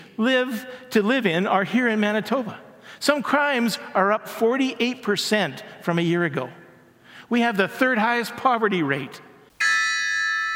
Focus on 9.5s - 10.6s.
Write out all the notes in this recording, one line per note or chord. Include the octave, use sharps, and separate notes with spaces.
E6 G#6 A6 B6 C7 D#7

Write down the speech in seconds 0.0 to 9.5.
live to live in are here in Manitoba. Some crimes are up 48% from a year ago. We have the third highest poverty rate.